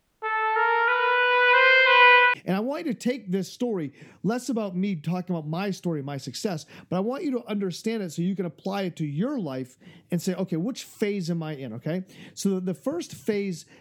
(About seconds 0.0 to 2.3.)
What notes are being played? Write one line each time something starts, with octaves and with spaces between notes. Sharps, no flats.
A4
A#4
B4
C5
B4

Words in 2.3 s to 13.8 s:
And I want you to take this story less about me talking about my story, my success, but I want you to understand it so you can apply it to your life and say, okay, which phase am I in, okay? So the first phase